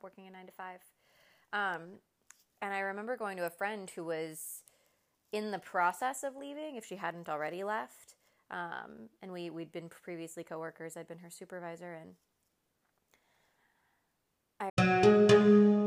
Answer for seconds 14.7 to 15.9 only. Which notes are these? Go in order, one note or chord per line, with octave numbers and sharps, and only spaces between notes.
F#3
G#3
G#3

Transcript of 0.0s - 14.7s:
working a 9 to 5. Um, and I remember going to a friend who was in the process of leaving, if she hadn't already left, um, and we we'd been previously coworkers. I'd been her supervisor, and I